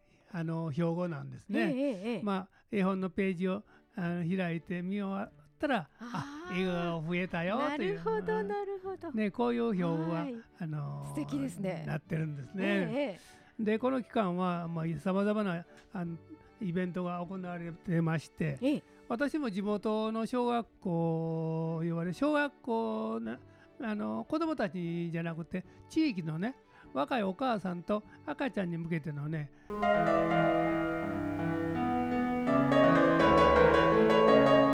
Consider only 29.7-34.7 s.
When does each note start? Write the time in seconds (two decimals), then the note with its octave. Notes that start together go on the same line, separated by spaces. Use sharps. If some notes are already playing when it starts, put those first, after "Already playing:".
Already playing: G#3
29.82 D#5 F5
29.94 E3
30.06 D5 E5
30.30 E3 D#5 F5
30.67 E3
31.02 G2
31.39 E3
31.75 B3
32.11 B3
32.47 C#3 D5 E5
32.72 C#5 D#5
32.84 E3
32.95 C5 D5
33.19 D2 B4 C#5
33.37 B4 C#5
33.56 E3 A#4 C5
33.74 B4 C#5
33.92 A3
34.10 B4 C#5
34.28 C#3 C#5 D#5
34.46 C#5 D#5